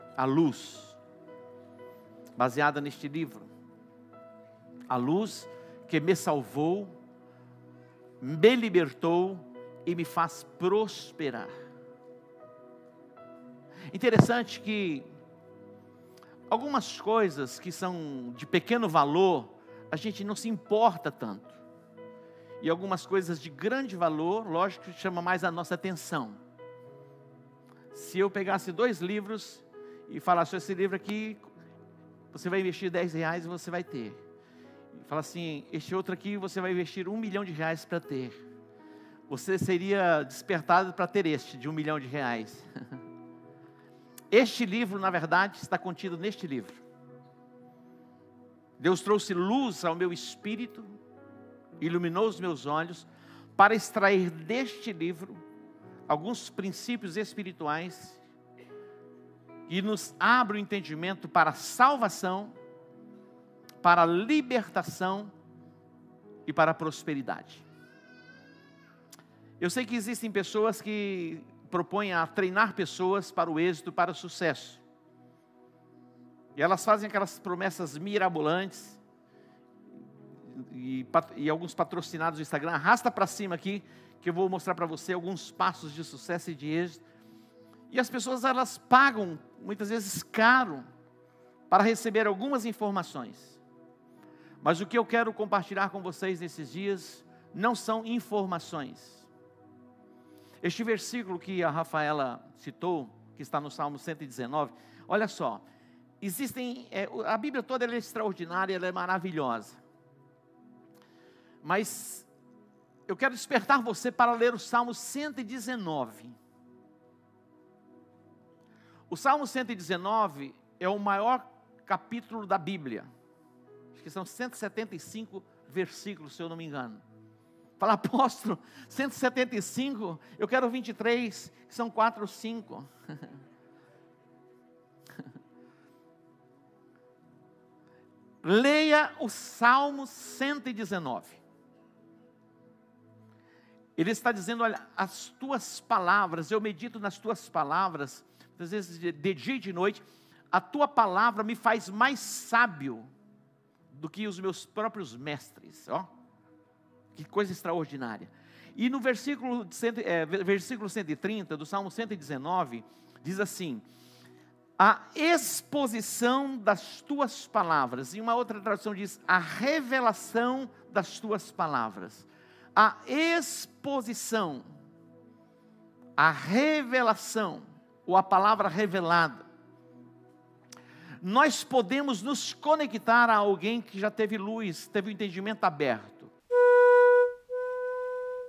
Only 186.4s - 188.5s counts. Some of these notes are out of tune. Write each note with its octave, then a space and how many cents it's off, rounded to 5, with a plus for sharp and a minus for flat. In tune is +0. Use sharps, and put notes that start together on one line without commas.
B4 -15
B4 +25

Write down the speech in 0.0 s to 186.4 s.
A Luz, baseada neste livro. A luz que me salvou, me libertou e me faz prosperar. Interessante que algumas coisas que são de pequeno valor, a gente não se importa tanto. E algumas coisas de grande valor, lógico, chama mais a nossa atenção. Se eu pegasse dois livros e falasse, esse livro aqui, você vai investir 10 reais e você vai ter. E fala assim, este outro aqui você vai investir um milhão de reais para ter. Você seria despertado para ter este, de um milhão de reais. Este livro, na verdade, está contido neste livro. Deus trouxe luz ao meu espírito, iluminou os meus olhos, para extrair deste livro alguns princípios espirituais que nos abrem o entendimento para salvação, para libertação e para prosperidade. Eu sei que existem pessoas que propõe a treinar pessoas para o êxito, para o sucesso. E elas fazem aquelas promessas mirabolantes, e, e alguns patrocinados do Instagram, arrasta para cima aqui, que eu vou mostrar para você alguns passos de sucesso e de êxito. E as pessoas elas pagam muitas vezes caro para receber algumas informações. Mas o que eu quero compartilhar com vocês nesses dias não são informações este versículo que a Rafaela citou, que está no Salmo 119, olha só, existem, é, a Bíblia toda é extraordinária, ela é maravilhosa. Mas eu quero despertar você para ler o Salmo 119. O Salmo 119 é o maior capítulo da Bíblia. Acho que são 175 versículos, se eu não me engano. Fala, apóstolo, 175, eu quero 23, que são 4 ou 5. Leia o Salmo 119. Ele está dizendo: olha, as tuas palavras, eu medito nas tuas palavras, às vezes de, dia e de noite, a tua palavra me faz mais sábio do que os meus próprios mestres. Ó. Que coisa extraordinária. E no versículo, é, versículo 130 do Salmo 119, diz assim: A exposição das tuas palavras. E uma outra tradução diz: A revelação das tuas palavras. A exposição, a revelação, ou a palavra revelada. Nós podemos nos conectar a alguém que já teve luz, teve o entendimento aberto